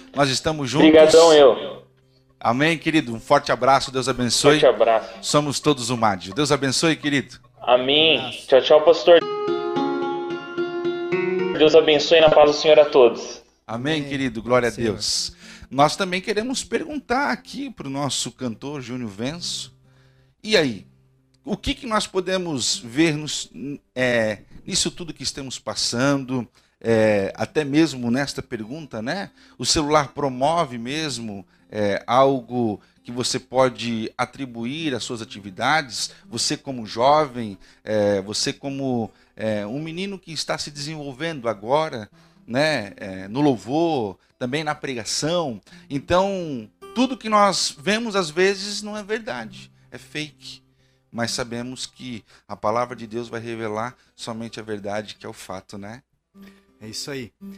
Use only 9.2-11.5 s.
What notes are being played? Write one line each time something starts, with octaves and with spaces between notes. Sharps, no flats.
G#4
F4
C#4
C#4
F4
F4
F4
F#3
A#4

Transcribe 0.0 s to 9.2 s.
Nós estamos juntos. Obrigadão eu. Amém, querido. Um forte abraço, Deus abençoe. Forte abraço. Somos todos o Mádio. Deus abençoe, querido. Amém. Tchau, tchau, pastor.